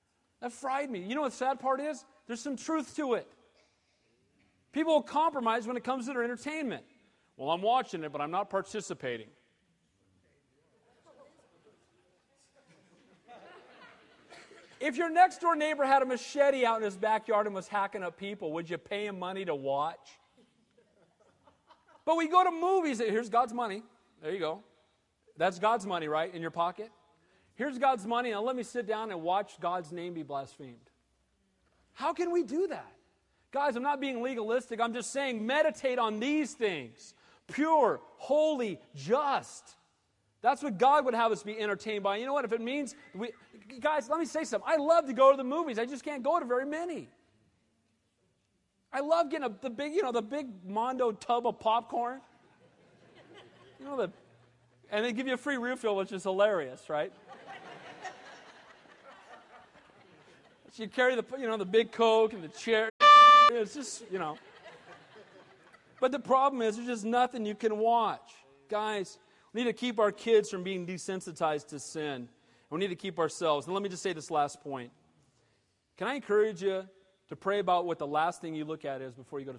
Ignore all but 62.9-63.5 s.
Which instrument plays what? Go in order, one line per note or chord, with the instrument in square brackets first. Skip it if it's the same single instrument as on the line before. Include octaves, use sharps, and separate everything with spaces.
[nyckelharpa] D5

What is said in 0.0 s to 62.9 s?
That fried me. You know what the sad part is? There's some truth to it. People will compromise when it comes to their entertainment. Well, I'm watching it, but I'm not participating. If your next door neighbor had a machete out in his backyard and was hacking up people, would you pay him money to watch? But we go to movies. Here's God's money. There you go. That's God's money, right? In your pocket? Here's God's money. Now let me sit down and watch God's name be blasphemed. How can we do that? Guys, I'm not being legalistic. I'm just saying meditate on these things pure, holy, just. That's what God would have us be entertained by. You know what? If it means, we, guys, let me say something. I love to go to the movies. I just can't go to very many. I love getting a, the big, you know, the big Mondo tub of popcorn. You know, the, and they give you a free refill, which is hilarious, right? You carry the, you know, the big Coke and the chair.